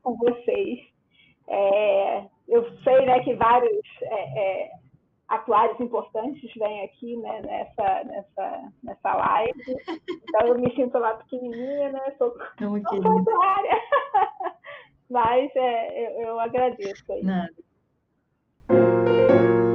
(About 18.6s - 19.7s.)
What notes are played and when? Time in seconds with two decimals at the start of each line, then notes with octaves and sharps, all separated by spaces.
18.69 A#2 F#3 A#3 C5
19.06 A#4
19.18 C5
19.29 A#2 F#3 A#3 C#5